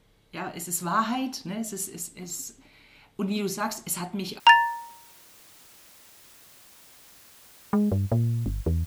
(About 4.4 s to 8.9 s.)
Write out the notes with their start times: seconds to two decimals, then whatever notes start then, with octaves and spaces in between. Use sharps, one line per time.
4.47 A#5 A6
7.73 G#3
7.92 G2
8.12 A#2
8.46 G1
8.66 E2